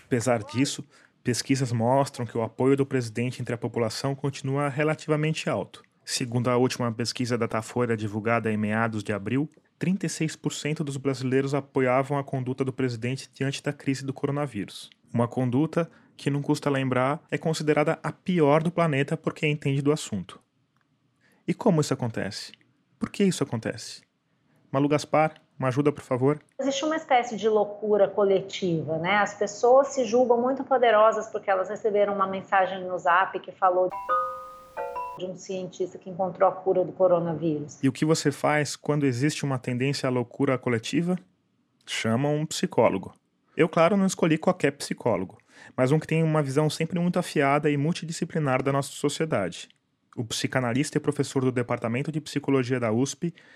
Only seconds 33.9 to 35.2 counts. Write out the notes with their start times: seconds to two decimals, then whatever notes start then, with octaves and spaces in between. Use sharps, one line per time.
33.92 G5 B5
34.09 C5 C6 D#6
34.77 B4 C#5 F5 A5
34.96 B5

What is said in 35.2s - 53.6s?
de um cientista que encontrou a cura do coronavírus. E o que você faz quando existe uma tendência à loucura coletiva? Chama um psicólogo. Eu, claro, não escolhi qualquer psicólogo, mas um que tem uma visão sempre muito afiada e multidisciplinar da nossa sociedade. O psicanalista e professor do Departamento de Psicologia da USP,